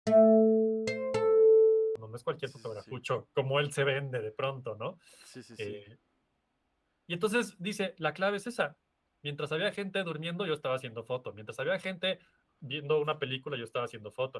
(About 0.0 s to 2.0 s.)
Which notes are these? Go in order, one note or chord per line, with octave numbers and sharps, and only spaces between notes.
A3
C5
A4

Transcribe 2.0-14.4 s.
No, no es cualquier Sí, sí, fotografucho como él se vende de pronto, ¿no? Sí, sí, sí. Eh, y entonces dice, la clave es esa. Mientras había gente durmiendo, yo estaba haciendo foto. Mientras había gente viendo una película, yo estaba haciendo foto.